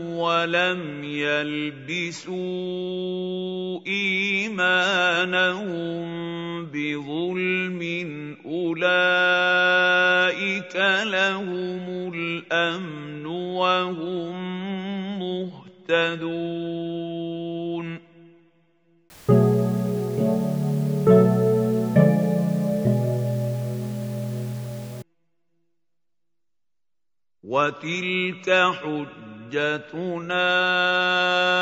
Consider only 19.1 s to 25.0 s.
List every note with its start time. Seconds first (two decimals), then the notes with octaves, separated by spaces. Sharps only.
19.29 B2 F#3 A3 G#4
20.17 D3 F#3 A3
21.07 B2 F#3 A3 A4
21.96 D3 F3 G#3 D5
22.85 B2 G#3